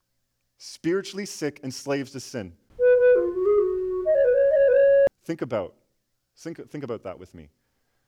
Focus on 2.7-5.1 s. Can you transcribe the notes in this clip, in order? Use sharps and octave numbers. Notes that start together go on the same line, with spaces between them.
B4
B4
F4
F#4
G#4
F#4
D#5
C#5
B4
C#5
D#5
C#5
B4
C#5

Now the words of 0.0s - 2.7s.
Spiritually sick and slaves to sin.